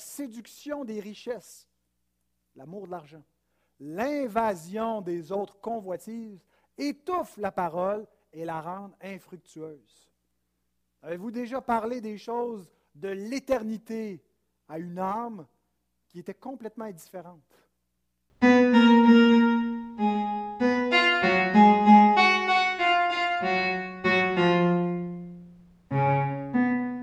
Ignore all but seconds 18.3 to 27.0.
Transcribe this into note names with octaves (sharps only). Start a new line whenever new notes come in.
B3 B4
A#3 A#4
A#3 A#4
G#3 G#4
B3 B4
F4 F5
F#3 F#4
G#3 G#4
G#3 G#4
F#4 F#5
F#4 F#5
F4 F5
F4 F5
F#3 F#4
F#3 F#4
F3 F4
C#3 C#4
B3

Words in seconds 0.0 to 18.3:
séduction des richesses, l'amour de l'argent, l'invasion des autres convoitises étouffent la parole et la rendent infructueuse. Avez-vous déjà parlé des choses de l'éternité à une âme qui était complètement indifférente.